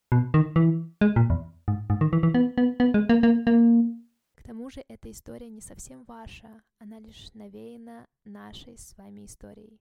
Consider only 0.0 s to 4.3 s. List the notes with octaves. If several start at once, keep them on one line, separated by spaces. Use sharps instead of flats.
B2
D#3
E3
G#3
A#2
E2
G#2
G#2
D#3
E3
E3
B3
B3
B3
G#3
A#3
A#3
A#3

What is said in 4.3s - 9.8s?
К тому же эта история не совсем ваша, она лишь навеяна нашей с вами историей.